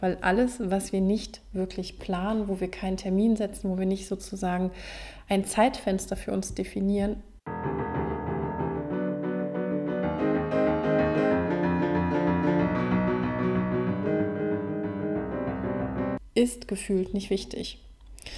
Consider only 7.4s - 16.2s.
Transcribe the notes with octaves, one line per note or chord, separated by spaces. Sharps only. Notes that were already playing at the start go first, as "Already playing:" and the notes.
E1
D2 C3 E3
E1
D2 C3 E3
E1
D2 C3 E3
E1
D2 C3 E3
D3
F#3 B3 D4
D3
F#3 B3 D4
D3
F#3 B3 D4
D3
F#3 B3 D4
D#2
D#3 G#3 C4 D#4
D#2
D#3 G#3 C4 D#4
D#2
D#3 G#3 C4 D#4
D#2
D#3 G#3 C4 D#4
F2
D3 F3
F2
D3 F3
F2
D3 F3
F2
D3 F3
B1
B2 F#3
B1
B2 F#3
B1
B2 F#3
B1
B2 F#3
G2
D#3 G#3
G2
D#3 G#3
G2
D#3 G#3
G2
D#3 G#3
C2
B2 G3 C4
C2
B2 G3 C4
C2
B2 G3 C4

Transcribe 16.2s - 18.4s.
ist gefühlt nicht wichtig.